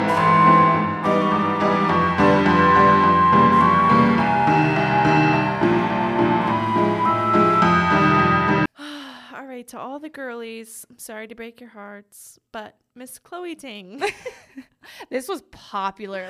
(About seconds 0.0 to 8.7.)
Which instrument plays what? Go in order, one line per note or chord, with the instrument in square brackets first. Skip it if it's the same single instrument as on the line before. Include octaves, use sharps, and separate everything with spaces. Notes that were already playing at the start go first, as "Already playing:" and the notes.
Already playing: [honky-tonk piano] A1 G#2 E3 A3 C4
[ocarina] B5
[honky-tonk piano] A1 [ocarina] C6
[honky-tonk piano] G#2 E3 A3 C4
G#2
[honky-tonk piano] E3 G3 B3 D#4 [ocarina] D6
[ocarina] C#6
[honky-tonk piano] G#2 [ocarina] D6
[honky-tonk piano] E3 G3 B3 D#4
[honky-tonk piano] F2 [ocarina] C#6
[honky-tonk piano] D3 G3 B3 D4 [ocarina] C6
[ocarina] B5
[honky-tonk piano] F2 [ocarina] C6
[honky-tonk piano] D3 G3 B3 D4
F2
C#3 E3 G3 A#3
[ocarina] C6
[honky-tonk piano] F2 [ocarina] C#6
[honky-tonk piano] C#3 E3 G3 A#3
[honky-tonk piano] C2 [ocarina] G#5
[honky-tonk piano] C3 D#3
C2
C3 D#3
[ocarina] A#5
[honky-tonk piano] C2 [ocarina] A5
[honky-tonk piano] A#2 F3
C2
A#2 F3
[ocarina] C6
[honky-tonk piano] A2 [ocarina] B5
[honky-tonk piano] F3 G#3
[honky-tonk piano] A2 [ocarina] E6
[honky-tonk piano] F3 G#3
[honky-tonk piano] F2 [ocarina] D#6
[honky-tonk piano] C3 D#3 G3
F2
C3 D#3 G3